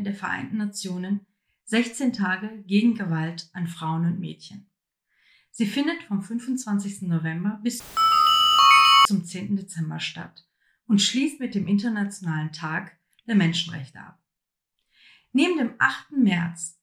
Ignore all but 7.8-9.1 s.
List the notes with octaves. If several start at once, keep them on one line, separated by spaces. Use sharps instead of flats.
E6
D#6
F#7
F#7
C#6
C#7
F#7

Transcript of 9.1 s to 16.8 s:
zum 10. Dezember statt und schließt mit dem Internationalen Tag der Menschenrechte ab. Neben dem 8. März,